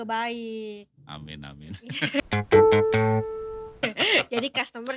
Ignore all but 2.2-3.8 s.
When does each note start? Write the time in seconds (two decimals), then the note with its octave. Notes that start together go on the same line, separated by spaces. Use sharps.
2.33 G#2
2.52 G2 A4
2.72 G#2
2.94 A2